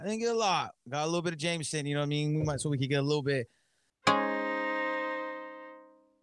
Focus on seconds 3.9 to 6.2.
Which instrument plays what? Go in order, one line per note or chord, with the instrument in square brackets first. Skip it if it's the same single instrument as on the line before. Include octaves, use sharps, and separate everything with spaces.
[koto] G#3 C#4 G#4 [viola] D#4 C5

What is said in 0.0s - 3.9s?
I didn't get a lot. Got a little bit of Jameson. You know what I mean? We might so we could get a little bit